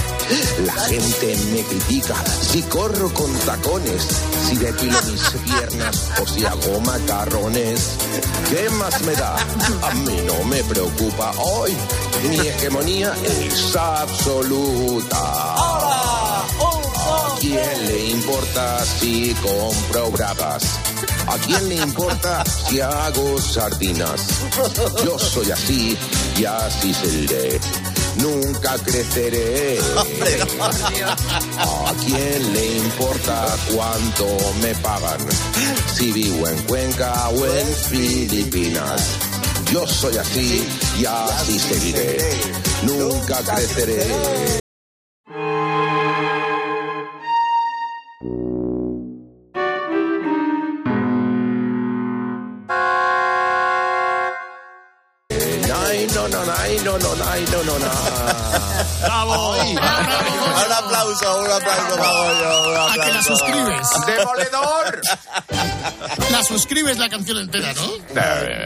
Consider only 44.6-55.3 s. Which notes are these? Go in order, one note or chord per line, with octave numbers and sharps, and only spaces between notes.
D#3 A4 G#5 C6
A#5
B1
F#4 D5
E4 G4
D4 D#4
G#2 B2
F#4 C5 F5 G#5